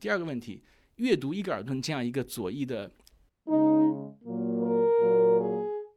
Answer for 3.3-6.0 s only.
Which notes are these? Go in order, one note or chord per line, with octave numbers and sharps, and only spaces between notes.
C#3 G#3 D#4
A#2 F#3 A#3
A#4
A#2 F#3 A#3
G#4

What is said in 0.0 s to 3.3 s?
第二个问题，阅读伊格尔顿这样一个左翼的